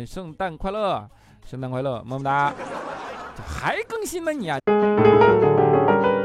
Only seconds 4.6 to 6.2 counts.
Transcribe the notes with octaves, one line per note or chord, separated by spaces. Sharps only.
G#3 G#4
G#3
A2 A4
G#4
A2 A4
A#4
F#3 A4
D3 G#4
D3 G4
C#4 G#4
G3 A#4
B4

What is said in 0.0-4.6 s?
圣诞快乐，圣诞快乐，么么哒。还更新呢你啊？